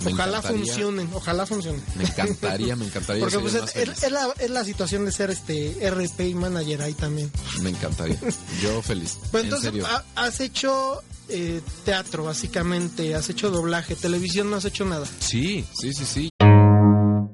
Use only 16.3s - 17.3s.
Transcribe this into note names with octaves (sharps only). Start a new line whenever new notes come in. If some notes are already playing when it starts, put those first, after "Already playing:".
G#2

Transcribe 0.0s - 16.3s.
me Ojalá encantaría, funcionen, ojalá funcionen. Me encantaría, me encantaría. Porque pues, es, la, es la situación de ser este RP y manager ahí también. Me encantaría. Yo feliz. Pues en entonces ha- has hecho eh, teatro, básicamente, has hecho doblaje, televisión no has hecho nada. Sí, sí, sí, sí.